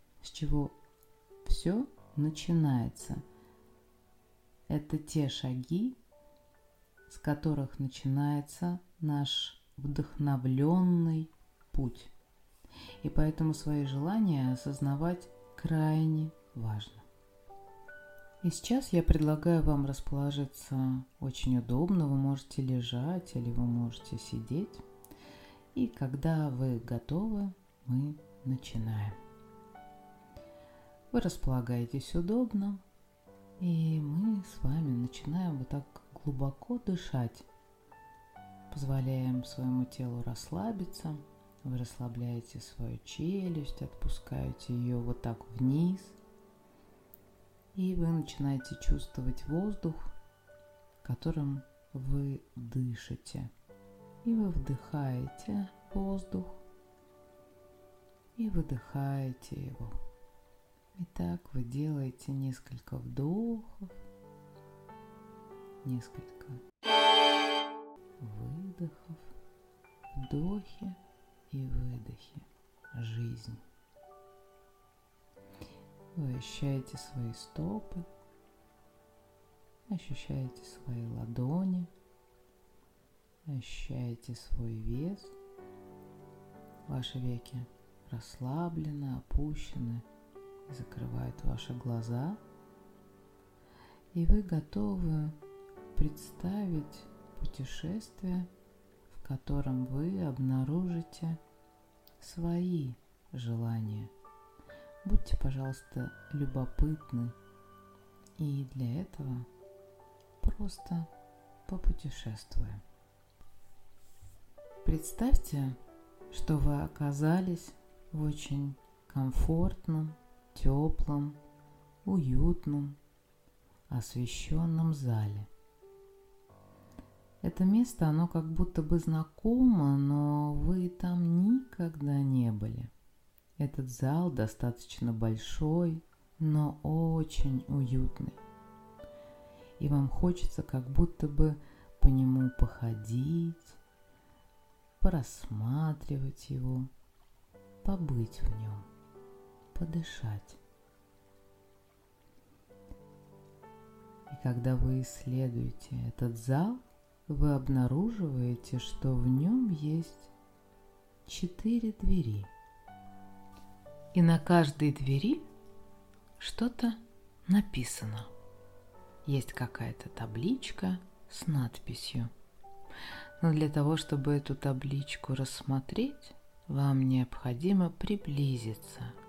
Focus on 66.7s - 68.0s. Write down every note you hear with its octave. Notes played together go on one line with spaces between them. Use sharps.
A3 D4 G#4 G5 G6